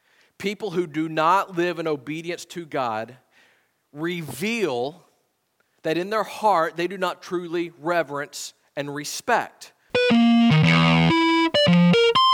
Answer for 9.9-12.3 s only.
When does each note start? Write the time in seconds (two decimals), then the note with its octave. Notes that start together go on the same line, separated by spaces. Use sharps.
9.95 B4
10.11 A#3
10.51 D#3
10.63 E2
11.10 E4
11.55 D5
11.67 F3
11.94 A#4
12.16 C6